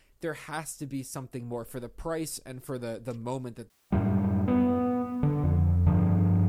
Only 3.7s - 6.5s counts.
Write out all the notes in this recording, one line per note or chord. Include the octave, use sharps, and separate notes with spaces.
F#2 A2 G3
B3
D3
F2
G2 D3 F3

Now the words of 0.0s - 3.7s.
there has to be something more for the price and for the the moment that